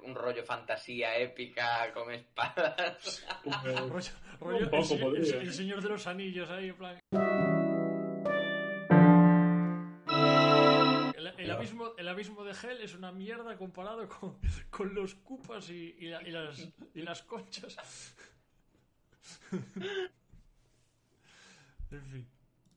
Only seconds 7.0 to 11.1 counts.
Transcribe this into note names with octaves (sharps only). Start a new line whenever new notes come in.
G3 F#4 D#5 E5
E3 C#4
D5
D3 F3
D3 C4 E4 E6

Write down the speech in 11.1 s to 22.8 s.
El, el Claro. abismo, el abismo de Hell es una mierda comparado con, con los cupas y, y la- y las, y las conchas. en fin.